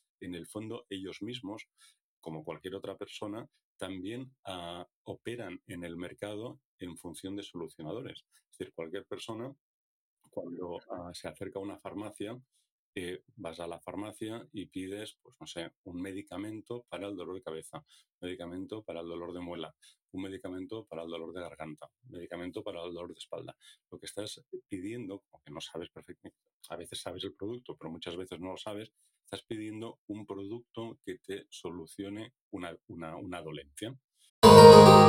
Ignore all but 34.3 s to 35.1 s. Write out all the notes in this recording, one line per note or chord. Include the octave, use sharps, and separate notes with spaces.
G#2 D#3 G#3 B4
A#4
G#4
G4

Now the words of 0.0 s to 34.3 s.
en el fondo ellos mismos, como cualquier otra persona, también ah, operan en el mercado en función de solucionadores. Es decir, cualquier persona cuando ah, se acerca a una farmacia eh, vas a la farmacia y pides, pues no sé, un medicamento para el dolor de cabeza, medicamento para el dolor de muela, un medicamento para el dolor de garganta, medicamento para el dolor de espalda. Lo que estás pidiendo, aunque no sabes perfectamente, a veces sabes el producto, pero muchas veces no lo sabes, estás pidiendo un producto que te solucione una, una, una dolencia.